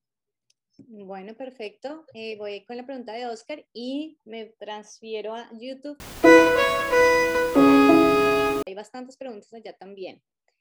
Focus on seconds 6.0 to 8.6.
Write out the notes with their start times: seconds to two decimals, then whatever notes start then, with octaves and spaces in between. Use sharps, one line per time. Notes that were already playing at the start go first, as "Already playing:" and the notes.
6.24 E4 B4
6.57 C#5
6.90 B4
7.55 C#4 G#4
7.89 E4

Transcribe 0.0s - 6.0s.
Bueno, perfecto. Eh, voy con la pregunta de Oscar y me transfiero a YouTube.